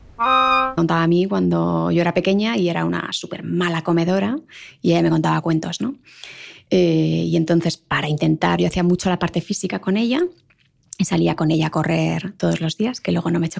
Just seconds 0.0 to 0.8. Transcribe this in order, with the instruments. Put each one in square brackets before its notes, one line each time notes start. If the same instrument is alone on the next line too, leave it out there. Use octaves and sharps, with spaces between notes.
[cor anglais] A#3
[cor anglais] C4 [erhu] D#6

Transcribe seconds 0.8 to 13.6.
contado a mí cuando yo era pequeña y era una súper mala comedora y ella me contaba cuentos, ¿no? Eh, y entonces para intentar, yo hacía mucho la parte física con ella y salía con ella a correr todos los días, que luego no me he hecho